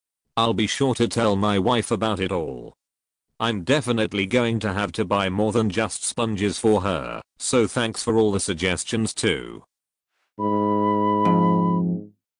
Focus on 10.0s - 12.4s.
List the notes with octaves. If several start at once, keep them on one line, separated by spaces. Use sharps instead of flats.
G#2 B5
F2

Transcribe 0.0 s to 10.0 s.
I'll be sure to tell my wife about it all. I'm definitely going to have to buy more than just sponges for her, so thanks for all the suggestions too.